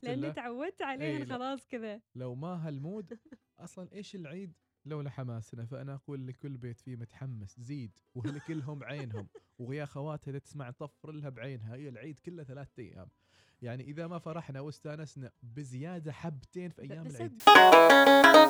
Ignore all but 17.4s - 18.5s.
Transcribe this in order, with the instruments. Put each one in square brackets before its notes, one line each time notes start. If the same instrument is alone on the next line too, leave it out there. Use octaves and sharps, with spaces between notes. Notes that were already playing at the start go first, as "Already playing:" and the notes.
[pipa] G#4
F#3 G#3 F#4
E3 E4
C#3 C#4
C#4
C#3 E4
D#4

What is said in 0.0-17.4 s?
لأني تعودت إيه، عليهن لا. خلاص كذا. لو ما هال mood أصلا إيش العيد؟ لولا حماسنا فأنا أقول لكل بيت فيه متحمس زيد وهل كلهم عينهم ويا خواتها إذا تسمع طفر لها بعينها. هي العيد كله ثلاثة أيام. يعني إذا ما فرحنا واستأنسنا بزيادة حبتين في أيام بس العيد.